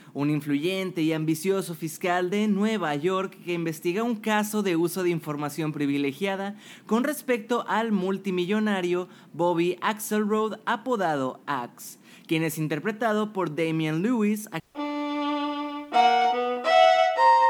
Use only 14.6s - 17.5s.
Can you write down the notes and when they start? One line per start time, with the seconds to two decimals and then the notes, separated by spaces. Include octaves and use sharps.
14.76 D4
15.92 A#3 F#5
16.32 B3
16.64 E5 F#5
17.16 C5 A#5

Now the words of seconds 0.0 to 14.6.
un influyente y ambicioso fiscal de Nueva York que investiga un caso de uso de información privilegiada con respecto al multimillonario Bobby Axelrod apodado Axe quien es interpretado por Damian Lewis, a